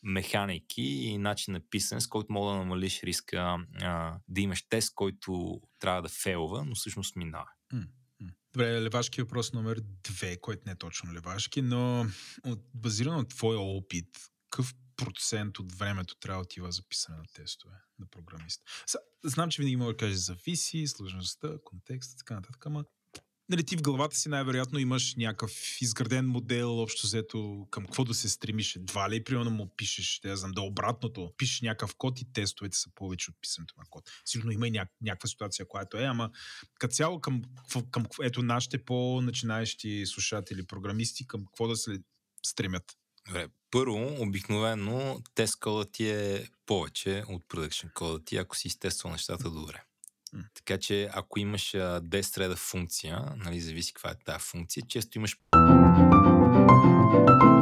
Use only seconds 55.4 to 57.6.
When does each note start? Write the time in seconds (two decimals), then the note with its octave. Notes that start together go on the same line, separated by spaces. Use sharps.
55.53 E2 E6
55.68 C3 F3 C4
55.83 F2
55.97 D3 F3 C4
56.12 G2 D6
56.26 F3 C4
56.41 B2
56.55 G3 C4
56.69 C3 C6
56.84 F3 C4
56.98 A2
57.12 F3 B3 D4
57.27 C3 E6
57.41 E3 A3 C4 C6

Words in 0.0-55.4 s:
механики и начин на писане, с който мога да намалиш риска а, да имаш тест, който трябва да фейлва, но всъщност минава. Добре, левашки въпрос номер две, който не е точно левашки, но от, базирано на твоя опит, какъв процент от времето трябва да отива за писане на тестове на програмист? Знам, че винаги мога да кажа зависи, сложността, контекста, така нататък, ама нали, ти в главата си най-вероятно имаш някакъв изграден модел, общо взето към какво да се стремиш. Едва ли, примерно, му пишеш, да знам, да обратното, пишеш някакъв код и тестовете са повече от писането на код. Сигурно има и ня- някаква ситуация, която е, ама като цяло към, към ето нашите по-начинаещи слушатели, програмисти, към какво да се стремят? Добре, първо, обикновено тест кодът ти е повече от продъкшн кодът ти, ако си изтествал нещата добре. Така че ако имаш 10 реда функция, нали, зависи каква е тази функция, често имаш